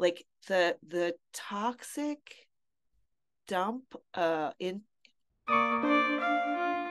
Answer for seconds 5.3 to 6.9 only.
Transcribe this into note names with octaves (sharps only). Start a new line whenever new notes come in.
A#3 D5 C#6 D#6
D4 C5 D5
F5
F4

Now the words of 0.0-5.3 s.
Like the the toxic dump uh in